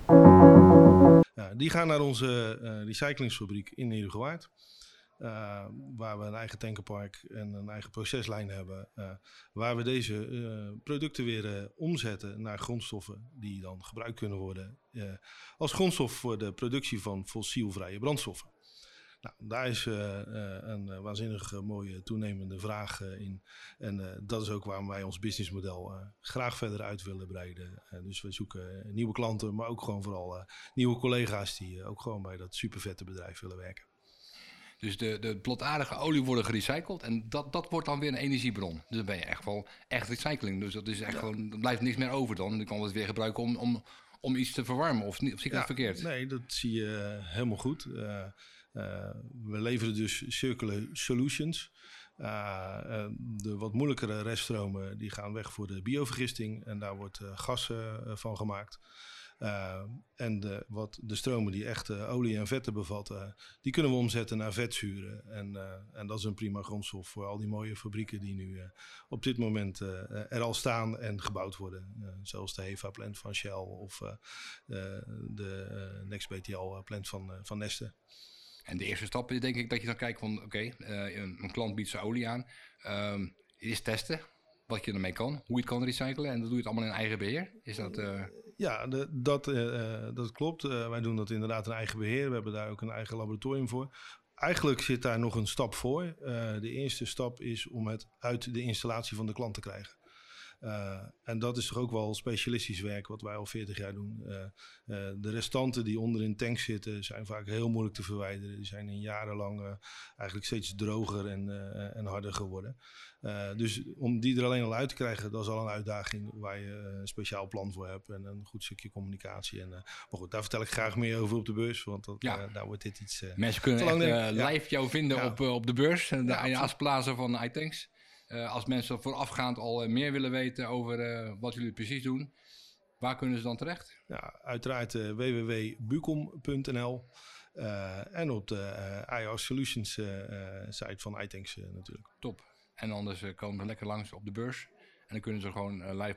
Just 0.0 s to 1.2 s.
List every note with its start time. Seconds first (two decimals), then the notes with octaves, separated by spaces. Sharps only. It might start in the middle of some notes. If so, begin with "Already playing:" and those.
0.09 E3 C#4
0.25 F#2
0.40 E3 C#4
0.55 F#2
0.70 E3 C#4
0.85 F#2
1.00 E3 C#4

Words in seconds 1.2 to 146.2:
die gaan naar onze recyclingsfabriek in Nedergewaard. Uh, waar we een eigen tankerpark en een eigen proceslijn hebben. Uh, waar we deze uh, producten weer omzetten naar grondstoffen die dan gebruikt kunnen worden als grondstof voor de productie van fossielvrije brandstoffen. Nou, daar is een waanzinnig mooie toenemende vraag in. En dat is ook waarom wij ons businessmodel graag verder uit willen breiden. dus we zoeken nieuwe klanten, maar ook gewoon vooral nieuwe collega's die ook gewoon bij dat supervette bedrijf willen werken. Dus de, de plotaardige olie worden gerecycled en dat, dat wordt dan weer een energiebron. Dus dan ben je echt wel echt recycling. Dus dat is echt gewoon, er blijft niks meer over dan. Dan kan het weer gebruiken om, om, om iets te verwarmen. Of, of zie ik dat verkeerd? Nee, dat zie je helemaal goed. Uh, uh, we leveren dus circular solutions. Uh, de wat moeilijkere reststromen die gaan weg voor de biovergisting en daar wordt gas van gemaakt. Uh, en de, wat de stromen die echt uh, olie en vetten bevatten, die kunnen we omzetten naar vetzuren. En, uh, en dat is een prima grondstof voor al die mooie fabrieken die nu op dit moment er al staan en gebouwd worden. zoals de HEVA-plant van Shell of de NextBTL-plant van, van Neste. En de eerste stap is denk ik dat je dan kijkt van oké, een klant biedt zijn olie aan. Um, is testen wat je ermee kan, hoe je het kan recyclen. En dat doe je het allemaal in eigen beheer. Is dat... Uh... Ja, dat, uh, dat klopt. Wij doen dat inderdaad in eigen beheer. We hebben daar ook een eigen laboratorium voor. Eigenlijk zit daar nog een stap voor. de eerste stap is om het uit de installatie van de klant te krijgen. Uh, en dat is toch ook wel specialistisch werk wat wij al 40 jaar doen. Uh, uh, de restanten die onder in tanks zitten zijn vaak heel moeilijk te verwijderen. Die zijn in jarenlang eigenlijk steeds droger en, en harder geworden. dus om die er alleen al uit te krijgen, dat is al een uitdaging waar je een speciaal plan voor hebt en een goed stukje communicatie. En, maar goed, daar vertel ik graag meer over op de beurs, want dat, ja. daar wordt dit iets. Mensen kunnen echt, live jou vinden ja. op, op de beurs, de ja, van iTanks. Uh, als mensen voorafgaand al uh, meer willen weten over uh, wat jullie precies doen, waar kunnen ze dan terecht? Ja, uiteraard www.bucom.nl en op de IR Solutions site van iTanks natuurlijk. Top. En anders komen we lekker langs op de beurs en dan kunnen ze gewoon live